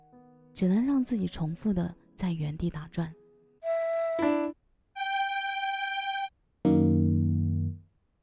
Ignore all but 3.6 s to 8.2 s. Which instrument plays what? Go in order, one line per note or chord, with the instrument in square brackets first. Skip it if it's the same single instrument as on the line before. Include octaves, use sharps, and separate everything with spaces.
[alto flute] E5
[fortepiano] D4 E4
[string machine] G5
[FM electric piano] F#2 D#3 A#3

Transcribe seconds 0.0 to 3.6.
只能让自己重复的在原地打转。